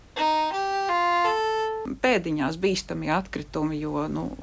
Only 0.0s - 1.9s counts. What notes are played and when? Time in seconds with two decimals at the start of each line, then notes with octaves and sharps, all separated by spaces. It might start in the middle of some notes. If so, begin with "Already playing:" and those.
0.16 D#4
0.53 G4
0.89 F4
1.24 A4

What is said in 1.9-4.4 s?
pēdiņās bīstamie atkritumi, jo nu,